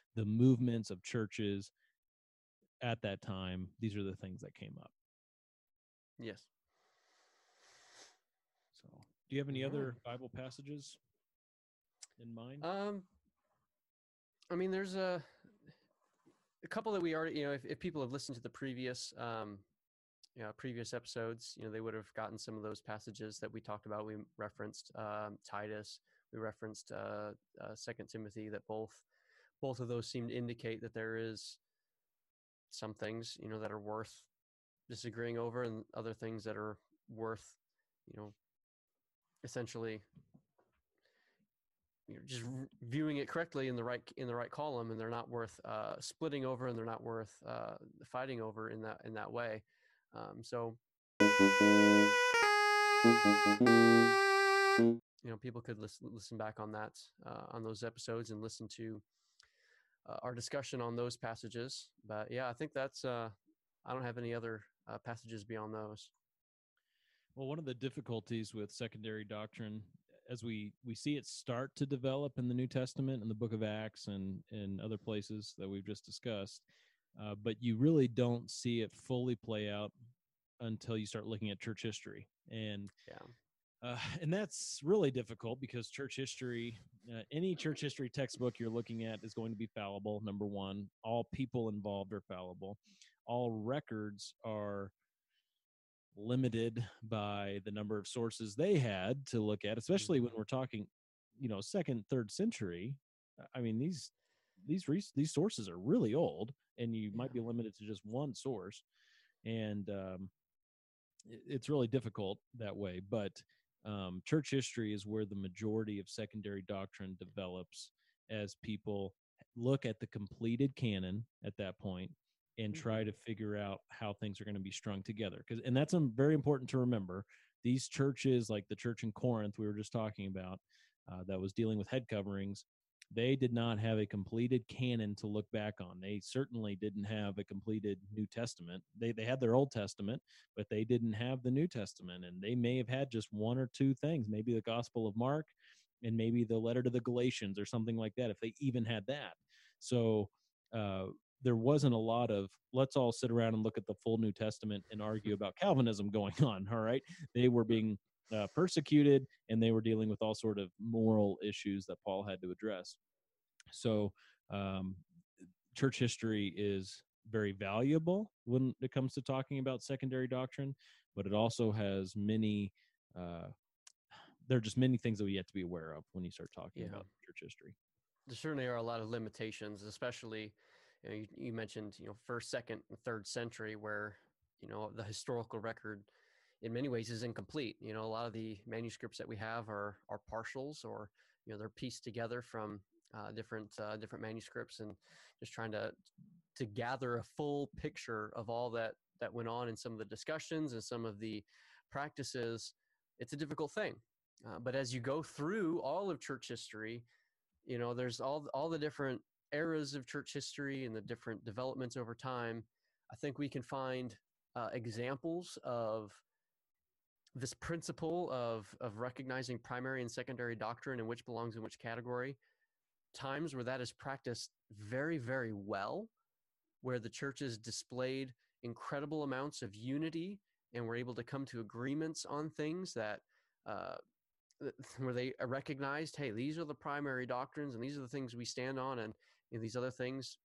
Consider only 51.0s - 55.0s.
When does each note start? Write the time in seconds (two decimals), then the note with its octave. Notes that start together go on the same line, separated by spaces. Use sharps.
51.20 G#2 B4
51.40 G2
51.60 G#2
52.34 A#4
52.42 G#4
53.04 A#2
53.24 G#2
53.46 G#2
53.60 B2
53.66 A#2 G4
54.78 A#2